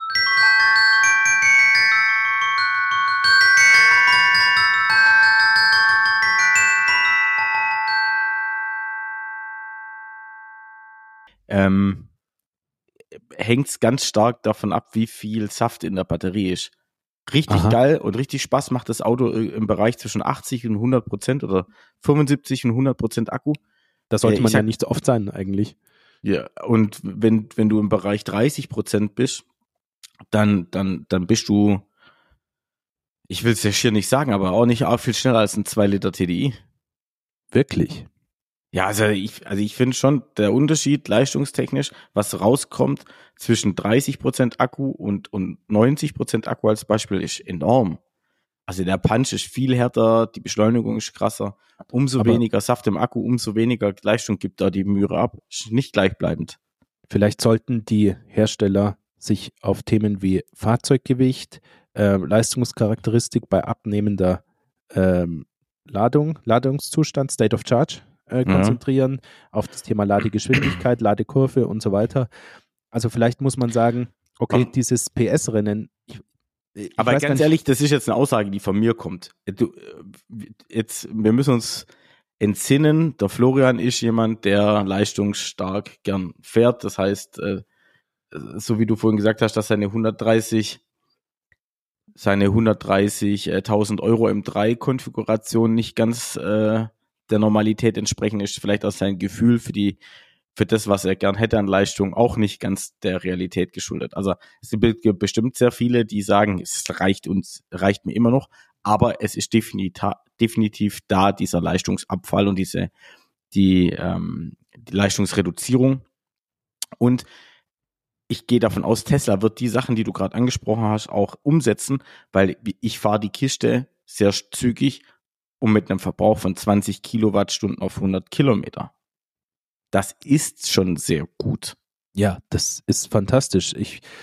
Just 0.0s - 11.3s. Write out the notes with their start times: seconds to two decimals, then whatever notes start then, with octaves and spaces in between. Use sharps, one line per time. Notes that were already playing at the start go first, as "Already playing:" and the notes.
Already playing: E6
0.10 G6
0.15 B6
0.26 C#6
0.37 G6
0.43 A5
0.59 C#6 A6
0.76 G6
0.93 C#6
1.04 D7
1.10 C#6
1.26 G6 D7
1.42 G6 C#7
1.59 G6 B6
1.75 G6 A6
1.92 E6
2.09 C#6
2.25 C#6
2.41 C#6
2.58 F#6
2.75 F#6
2.91 C#6
3.08 F#6
3.24 C#6 G6
3.41 C#6 B6
3.57 G6 C#7
3.74 C#6 A6
3.91 B5 A6
4.07 B5
4.12 A6
4.24 B5
4.35 A6
4.40 B5
4.57 E6 A6
4.74 E6
4.90 A5 G6
5.06 A5
5.23 G6 A6
5.39 E6 A6
5.56 G6 A6
5.72 C#6 A6
5.89 C#6 A6
6.06 C#6 A6
6.22 C#6 B6
6.39 F#6 D7
6.55 G6 E7
6.72 E6
6.88 B5 B6
7.05 E6
7.22 A5
7.38 A5
7.55 A5
7.71 A5
7.88 G6
8.04 A5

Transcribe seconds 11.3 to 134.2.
ähm, hängt es ganz stark davon ab, wie viel Saft in der Batterie ist. Richtig Aha. geil und richtig Spaß macht das Auto äh, im Bereich zwischen 80 und 100 Prozent oder 75 und 100 Prozent Akku. Das sollte äh, man ja nicht so oft sein eigentlich. Ja, und wenn, wenn du im Bereich 30 Prozent bist, dann, dann, dann bist du, ich will es ja hier nicht sagen, aber auch nicht auch viel schneller als ein 2 Liter TDI. Wirklich? Ja, also ich, also ich finde schon der Unterschied leistungstechnisch, was rauskommt zwischen 30% Akku und, und 90% Akku als Beispiel, ist enorm. Also der Punch ist viel härter, die Beschleunigung ist krasser. Umso Aber weniger Saft im Akku, umso weniger Leistung gibt da die Mühre ab. Ist nicht gleichbleibend. Vielleicht sollten die Hersteller sich auf Themen wie Fahrzeuggewicht, äh, Leistungscharakteristik bei abnehmender ähm, Ladung, Ladungszustand, State of Charge äh, konzentrieren, ja. auf das Thema Ladegeschwindigkeit, Ladekurve und so weiter. Also vielleicht muss man sagen, okay, dieses PS-Rennen. Aber ganz nicht- ehrlich, das ist jetzt eine Aussage, die von mir kommt. Du, äh, jetzt, wir müssen uns entsinnen, der Florian ist jemand, der leistungsstark gern fährt. Das heißt, äh, so wie du vorhin gesagt hast, dass seine 130 seine 130.000 Euro M3-Konfiguration nicht ganz äh, der Normalität entsprechen ist, vielleicht auch sein Gefühl für die für das, was er gern hätte an Leistung, auch nicht ganz der Realität geschuldet. Also es gibt bestimmt sehr viele, die sagen, es reicht uns, reicht mir immer noch, aber es ist definitiv, da dieser Leistungsabfall und diese die, ähm, die Leistungsreduzierung. Und ich gehe davon aus, Tesla wird die Sachen, die du gerade angesprochen hast, auch umsetzen, weil ich fahre die Kiste sehr zügig und mit einem Verbrauch von 20 Kilowattstunden auf 100 Kilometer. Das ist schon sehr gut. Ja, das ist fantastisch. Ich